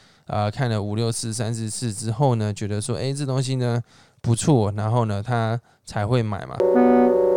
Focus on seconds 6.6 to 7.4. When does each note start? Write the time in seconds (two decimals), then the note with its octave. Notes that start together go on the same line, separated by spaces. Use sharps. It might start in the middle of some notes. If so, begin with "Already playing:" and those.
Already playing: G2 F#3
6.74 B3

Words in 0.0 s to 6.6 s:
啊看了五六次、三四次之后呢，觉得说，哎，这东西呢不错，然后呢他才会买嘛。